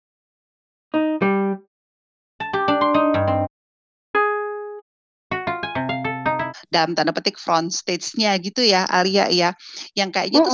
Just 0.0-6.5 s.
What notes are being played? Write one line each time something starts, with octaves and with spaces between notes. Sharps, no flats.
D#4
G3
A5
G4
D4
C6
D#4
G2
C4
G#4
F#4
F4
G#5
C3
F5
A4
D#4
E4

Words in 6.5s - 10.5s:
dalam tanda petik front stage-nya gitu ya Alia ya. Yang kayaknya mm -hmm.